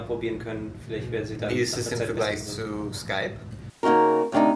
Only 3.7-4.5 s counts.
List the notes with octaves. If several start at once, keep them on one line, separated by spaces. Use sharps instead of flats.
C#3 A#3 D#4 F#4 A#4
D2 C3 C4 D4 D#4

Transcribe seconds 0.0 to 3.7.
probieren können. Vielleicht wäre sie dann. Wie ist es im Vergleich zu Skype?